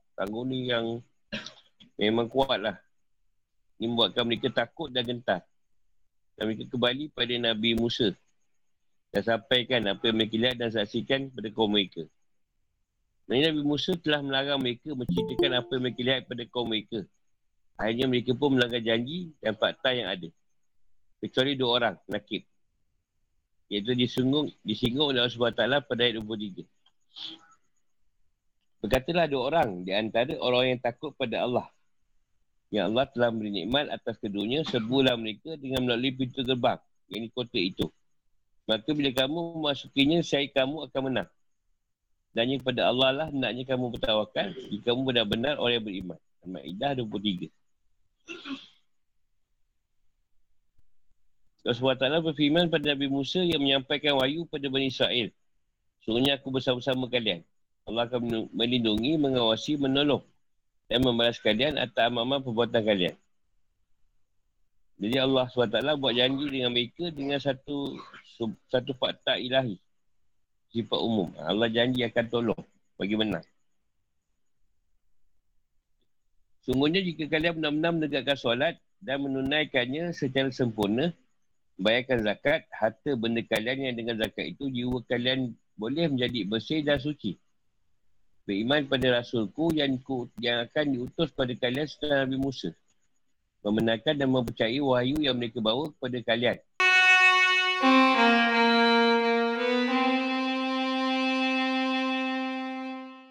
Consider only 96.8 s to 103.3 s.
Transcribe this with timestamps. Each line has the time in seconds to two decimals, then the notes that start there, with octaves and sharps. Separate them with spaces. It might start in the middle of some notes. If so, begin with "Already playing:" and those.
Already playing: F#4
97.81 C4
98.16 A#3
98.52 A#3
99.22 A#3
99.57 B3
99.92 C4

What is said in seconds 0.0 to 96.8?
Tangguh ni yang memang kuat lah. Ini membuatkan mereka takut dan gentar. Dan mereka kembali pada Nabi Musa. Dan sampaikan apa yang mereka lihat dan saksikan pada kaum mereka. Nabi Nabi Musa telah melarang mereka menceritakan apa yang mereka lihat pada kaum mereka. Akhirnya mereka pun melanggar janji dan fakta yang ada. Kecuali dua orang, nakib. Iaitu disinggung, disinggung oleh Allah SWT pada ayat 23. Berkatalah dua orang di antara orang yang takut pada Allah. Yang Allah telah beri nikmat atas keduanya sebulan mereka dengan melalui pintu gerbang. Yang ini kota itu. Maka bila kamu memasukinya, saya kamu akan menang. Dan kepada Allah lah hendaknya kamu bertawakal jika kamu benar-benar orang yang beriman. Al-Ma'idah 23. Allah SWT berfirman pada Nabi Musa yang menyampaikan wahyu pada Bani Israel. Sungguhnya aku bersama-sama kalian. Allah akan melindungi, mengawasi, menolong dan membalas kalian atas amal perbuatan kalian. Jadi Allah SWT buat janji dengan mereka dengan satu satu fakta ilahi. Sifat umum. Allah janji akan tolong bagi menang. Sungguhnya jika kalian benar-benar menegakkan solat dan menunaikannya secara sempurna, bayarkan zakat, harta benda kalian yang dengan zakat itu, jiwa kalian boleh menjadi bersih dan suci beriman pada Rasulku yang, ku, yang akan diutus pada kalian setelah Nabi Musa. Membenarkan dan mempercayai wahyu yang mereka bawa kepada kalian.